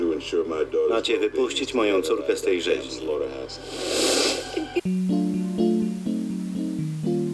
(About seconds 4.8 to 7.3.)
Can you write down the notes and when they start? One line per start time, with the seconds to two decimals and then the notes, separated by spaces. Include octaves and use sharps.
4.85 F#3
5.09 A3 D4 F4
5.34 F#3
5.58 A3 D4 F4
5.82 F#3
6.06 A3 C4 D#4
6.30 F#3
6.55 A3 C4 D#4
6.79 D#3
7.03 G3 A#3 C#4 F4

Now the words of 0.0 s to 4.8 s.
Macie wypuścić moją córkę z tej rzeźni.